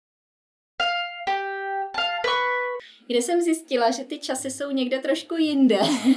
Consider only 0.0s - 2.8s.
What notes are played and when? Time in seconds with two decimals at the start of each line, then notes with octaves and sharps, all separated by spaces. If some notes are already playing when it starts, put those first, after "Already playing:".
0.80 F5
1.27 G4
1.94 F5 A5
2.24 B4 C#6